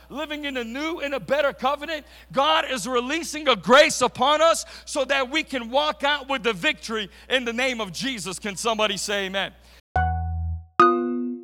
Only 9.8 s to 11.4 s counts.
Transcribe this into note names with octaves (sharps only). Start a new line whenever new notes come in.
E2 F#5
B3 F4 D#6 F#6